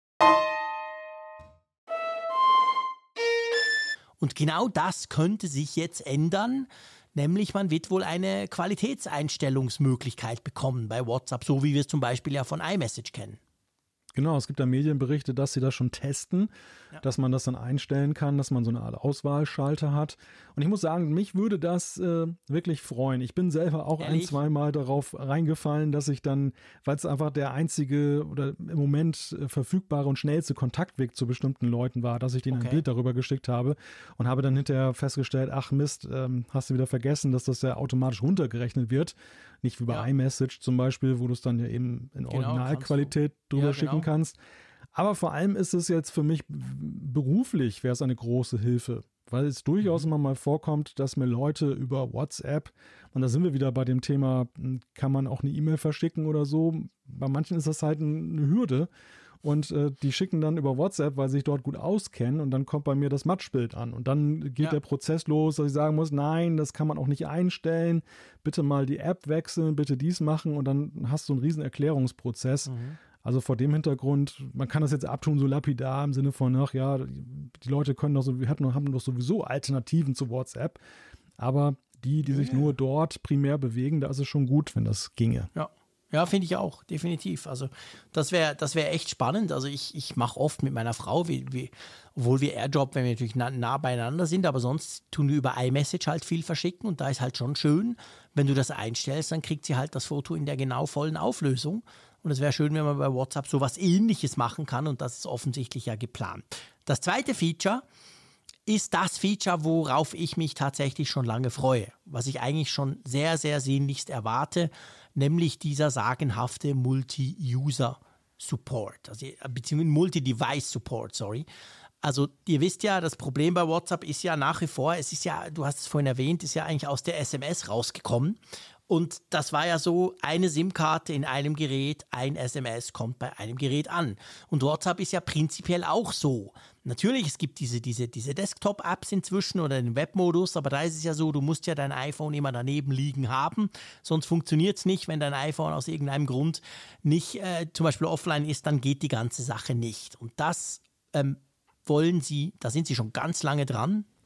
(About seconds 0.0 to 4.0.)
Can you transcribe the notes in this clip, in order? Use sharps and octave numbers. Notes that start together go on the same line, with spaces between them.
D#5 A5 C6
E5
C6
A#4
A6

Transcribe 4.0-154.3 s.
Und genau das könnte sich jetzt ändern. Nämlich man wird wohl eine Qualitätseinstellungsmöglichkeit bekommen bei WhatsApp, so wie wir es zum Beispiel ja von iMessage kennen. Genau, es gibt da Medienberichte, dass sie das schon testen, ja. dass man das dann einstellen kann, dass man so eine Art Auswahlschalter hat. Und ich muss sagen, mich würde das äh, wirklich freuen. Ich bin selber auch Ehrlich? ein, zweimal darauf reingefallen, dass ich dann, weil es einfach der einzige oder im Moment äh, verfügbare und schnellste Kontaktweg zu bestimmten Leuten war, dass ich denen okay. ein Bild darüber geschickt habe und habe dann hinterher festgestellt, ach Mist, ähm, hast du wieder vergessen, dass das ja automatisch runtergerechnet wird. Nicht wie bei ja. iMessage zum Beispiel, wo du es dann ja eben in genau, Originalqualität drüber ja, schicken genau. kannst. Aber vor allem ist es jetzt für mich beruflich, wäre es eine große Hilfe. Weil es durchaus mhm. immer mal vorkommt, dass mir Leute über WhatsApp, und da sind wir wieder bei dem Thema, hm, kann man auch eine E-Mail verschicken oder so. Bei manchen ist das halt eine Hürde. Und äh, die schicken dann über WhatsApp, weil sie sich dort gut auskennen und dann kommt bei mir das Matchbild an. Und dann geht ja. der Prozess los, dass ich sagen muss, nein, das kann man auch nicht einstellen. Bitte mal die App wechseln, bitte dies machen und dann hast du einen riesen Erklärungsprozess. Mhm. Also vor dem Hintergrund, man kann das jetzt abtun, so lapidar im Sinne von, ach ja, die Leute können doch so, wir hatten, haben doch sowieso Alternativen zu WhatsApp. Aber die, die sich nur dort primär bewegen, da ist es schon gut, wenn das ginge. Ja, Ja, finde ich auch, definitiv. Also das wäre das wäre echt spannend. Also ich, ich mache oft mit meiner Frau, wie, wie, obwohl wir Airdrop, wenn wir natürlich nah, nah, beieinander sind, aber sonst tun wir über iMessage halt viel verschicken und da ist halt schon schön, wenn du das einstellst, dann kriegt sie halt das Foto in der genau vollen Auflösung. Und es wäre schön, wenn man bei WhatsApp sowas ähnliches machen kann und das ist offensichtlich ja geplant. Das zweite Feature, ist das Feature, worauf ich mich tatsächlich schon lange freue, was ich eigentlich schon sehr, sehr sehnlichst erwarte, nämlich dieser sagenhafte Multi-User-Support, also, beziehungsweise Multi-Device-Support, sorry. Also ihr wisst ja, das Problem bei WhatsApp ist ja nach wie vor, es ist ja, du hast es vorhin erwähnt, ist ja eigentlich aus der SMS rausgekommen. Und das war ja so, eine SIM-Karte in einem Gerät, ein SMS kommt bei einem Gerät an. Und WhatsApp ist ja prinzipiell auch so. Natürlich, es gibt diese, diese, diese Desktop-Apps inzwischen oder den Webmodus, aber da ist es ja so, du musst ja dein iPhone immer daneben liegen haben, sonst funktioniert es nicht. Wenn dein iPhone aus irgendeinem Grund nicht äh, zum Beispiel offline ist, dann geht die ganze Sache nicht. Und das ähm, wollen sie, da sind sie schon ganz lange dran.